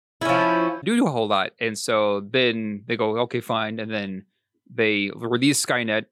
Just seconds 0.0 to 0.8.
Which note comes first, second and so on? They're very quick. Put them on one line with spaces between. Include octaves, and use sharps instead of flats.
E4 C#4 F3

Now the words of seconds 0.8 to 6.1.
do a whole lot. And so then they go, okay, fine. And then they release Skynet,